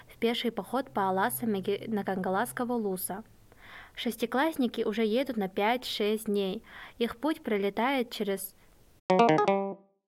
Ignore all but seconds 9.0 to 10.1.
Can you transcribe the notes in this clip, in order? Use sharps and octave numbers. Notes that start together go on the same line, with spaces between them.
F#3
A#3
D#3
G#4
G3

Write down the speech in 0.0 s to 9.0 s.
в пеший поход по Аласам на Кангаласского луса– Шестиклассники уже едут на 5-6 дней. Их путь пролетает через